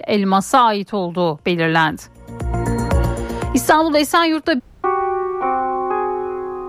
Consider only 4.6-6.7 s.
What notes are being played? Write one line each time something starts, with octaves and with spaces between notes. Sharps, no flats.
F#4 G4
C4 F#4 D6
G#4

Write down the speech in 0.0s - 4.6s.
Elmas'a ait olduğu belirlendi. İstanbul Esenyurt'ta